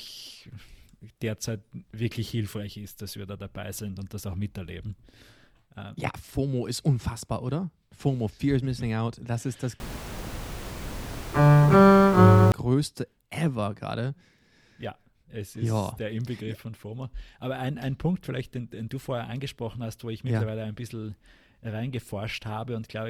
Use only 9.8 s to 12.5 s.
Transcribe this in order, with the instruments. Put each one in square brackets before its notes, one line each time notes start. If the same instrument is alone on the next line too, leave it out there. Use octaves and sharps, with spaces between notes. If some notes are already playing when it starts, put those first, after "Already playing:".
[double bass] D3
G3
G#2 F#3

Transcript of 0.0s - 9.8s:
ich, derzeit wirklich hilfreich ist, dass wir da dabei sind und das auch miterleben. Ähm, ja, FOMO ist unfassbar, oder? FOMO, Fear is Missing Out, das ist das